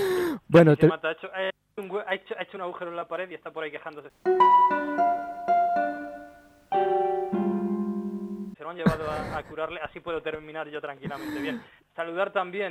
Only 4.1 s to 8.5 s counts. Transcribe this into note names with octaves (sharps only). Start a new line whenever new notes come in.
F#4
B5
D4
F5
F5
D4
F#4 G4 D5 G5
G3 G#3 F4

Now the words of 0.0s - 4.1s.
Bueno, te- mata, ha, hecho, ha hecho un, hue- ha hecho- ha hecho un agujero en la pared y está por ahí quejándose.